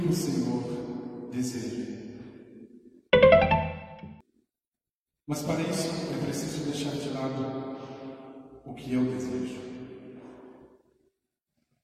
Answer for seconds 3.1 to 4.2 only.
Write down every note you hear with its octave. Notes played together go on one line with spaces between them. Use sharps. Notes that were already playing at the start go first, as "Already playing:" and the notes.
B4
C5
E5
G5
A5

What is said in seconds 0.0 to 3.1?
que o Senhor deseja.